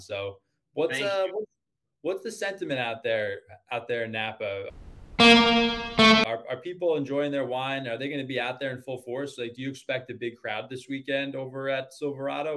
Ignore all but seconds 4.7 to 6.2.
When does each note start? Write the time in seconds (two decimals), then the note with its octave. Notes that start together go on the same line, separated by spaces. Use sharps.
5.20 A#3
5.99 A3